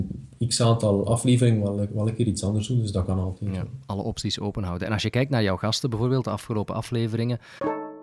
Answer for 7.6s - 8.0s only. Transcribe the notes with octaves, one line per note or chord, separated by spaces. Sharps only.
D#4 A4 C#5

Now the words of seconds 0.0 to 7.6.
een x aantal afleveringen wel, wel een keer iets anders doe, dus dat kan altijd. Ja, alle opties open houden. En als je kijkt naar jouw gasten, bijvoorbeeld de afgelopen afleveringen,